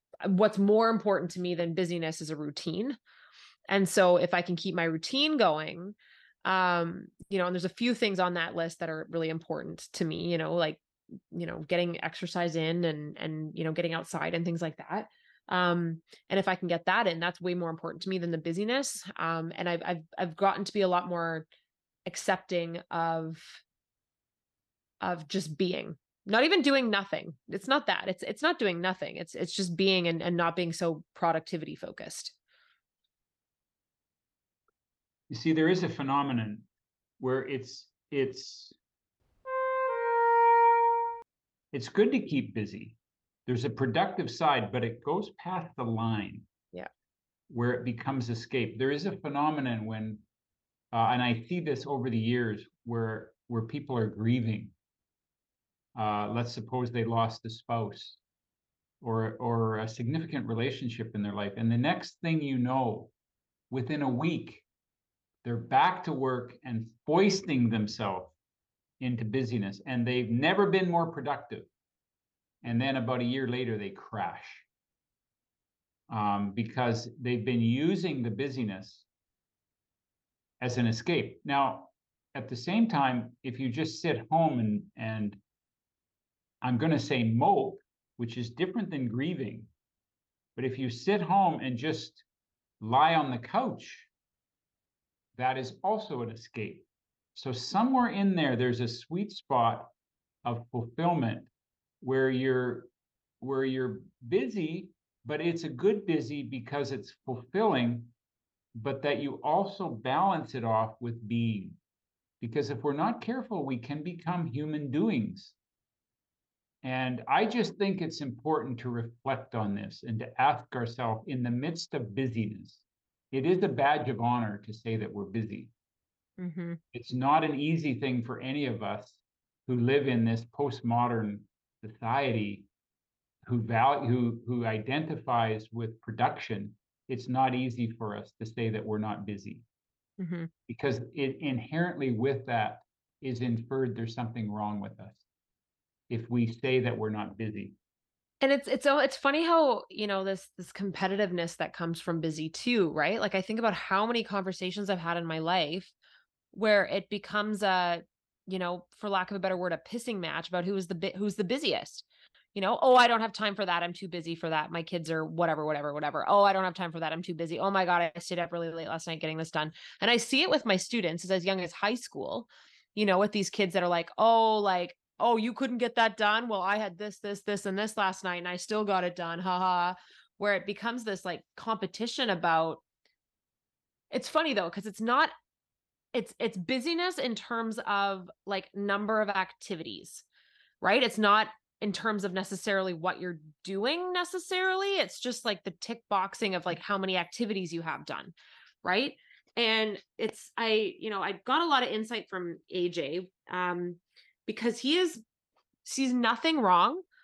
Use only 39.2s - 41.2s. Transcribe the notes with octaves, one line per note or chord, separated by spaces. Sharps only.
C5
A#4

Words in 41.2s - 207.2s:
it's good to keep busy. There's a productive side but it goes past the line yeah. where it becomes escape. There is a phenomenon when uh, and i see this over the years where where people are grieving. Uh, let's suppose they lost a spouse or or a significant relationship in their life and the next thing you know within a week they're back to work and foisting themselves into busyness and they've never been more productive. And then about a year later they crash um, because they've been using the busyness as an escape. Now at the same time if you just sit home and and i'm going to say mope which is different than grieving but if you sit home and just lie on the couch that is also an escape. So somewhere in there, there's a sweet spot of fulfillment where you're where you're busy, but it's a good busy because it's fulfilling, but that you also balance it off with being. Because if we're not careful, we can become human doings. And I just think it's important to reflect on this and to ask ourselves in the midst of busyness, it is a badge of honor to say that we're busy. Mm-hmm. It's not an easy thing for any of us who live in this postmodern society who value who who identifies with production. It's not easy for us to say that we're not busy mm-hmm. because it inherently with that is inferred there's something wrong with us if we say that we're not busy and it's it's it's funny how you know this this competitiveness that comes from busy too right? Like i think about how many conversations i've had in my life where it becomes a you know for lack of a better word a pissing match about who is the bit who's the busiest you know? Oh i don't have time for that. I'm too busy for that. My kids are whatever whatever whatever. Oh i don't have time for that. I'm too busy. Oh my god i stayed up really late last night getting this done. And i see it with my students as young as high school you know with these kids that are like oh like oh, you couldn't get that done. Well, I had this, this, this, and this last night, and I still got it done. Haha. Where it becomes this like competition about it's funny though, because it's not it's it's busyness in terms of like number of activities right it's not in terms of necessarily what you're doing necessarily it's just like the tick boxing of like how many activities you have done right and it's i you know i got a lot of insight from aj um because he is sees nothing wrong